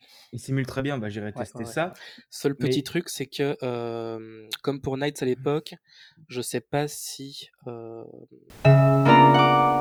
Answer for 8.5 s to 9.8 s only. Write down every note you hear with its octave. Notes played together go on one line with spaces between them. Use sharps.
C#3 E5 E7
A#3 B3 D4 F4 D5 A#5
F#5 D6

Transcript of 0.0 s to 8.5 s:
Il s'émule très bien, bah, j'irai Ouais, tester ouais, ça. Seul Mais petit truc, c'est que, hem, comme pour Nights à l'époque, je sais pas si, hem,